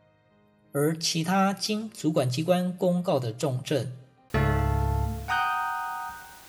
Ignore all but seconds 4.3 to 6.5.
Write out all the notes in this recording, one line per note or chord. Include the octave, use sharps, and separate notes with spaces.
C#2 G#2 A3 A4 F5 A5
F#5 G5 A#5 D#6 F#6 G6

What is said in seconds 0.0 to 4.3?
而其他经主管机关公告的重症，